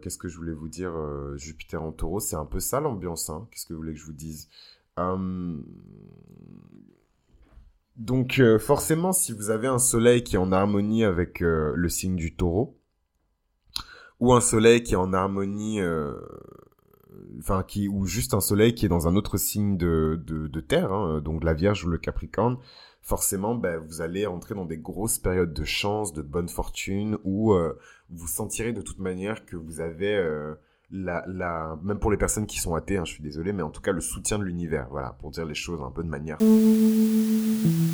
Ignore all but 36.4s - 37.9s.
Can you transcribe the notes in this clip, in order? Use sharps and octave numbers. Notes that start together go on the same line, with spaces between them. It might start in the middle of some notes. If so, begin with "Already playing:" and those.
Already playing: A3
E3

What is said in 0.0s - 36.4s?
Qu'est-ce que je voulais vous dire euh, Jupiter en Taureau, c'est un peu ça l'ambiance. Hein Qu'est-ce que vous voulez que je vous dise? Donc forcément, si vous avez un Soleil qui est en harmonie avec le signe du Taureau, ou un Soleil qui est en harmonie enfin qui ou juste un soleil qui est dans un autre signe de terre hein, donc la Vierge ou le Capricorne forcément, ben, vous allez entrer dans des grosses périodes de chance, de bonne fortune, où euh, vous sentirez de toute manière que vous avez euh, la, la, même pour les personnes qui sont athées, hein, je suis désolé, mais en tout cas le soutien de l'univers, voilà, pour dire les choses un peu de manière